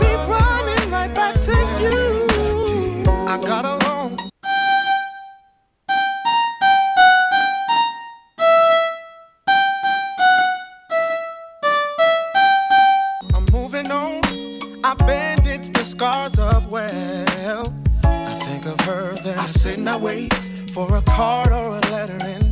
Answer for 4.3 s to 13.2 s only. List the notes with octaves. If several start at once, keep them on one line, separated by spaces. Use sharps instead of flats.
G5
G5
A#5
G5
F#5
G5
A#5
E5
G5
G5
F#5
E5
D5
E5
G5
G5